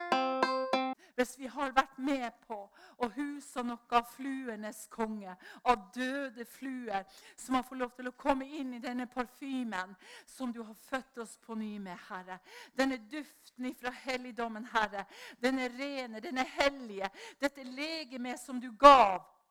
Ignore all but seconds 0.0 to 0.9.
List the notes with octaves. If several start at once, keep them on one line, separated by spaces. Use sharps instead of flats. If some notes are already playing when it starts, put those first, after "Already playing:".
Already playing: F4
C4
C5
C4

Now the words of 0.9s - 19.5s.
hvis vi har vært med på å huse noe av fluenes konge, av døde fluer, som har fått lov til å komme inn i denne parfymen som du har født oss på ny med, Herre. Denne duften fra helligdommen, Herre. Denne rene, denne hellige, dette legemet som du gav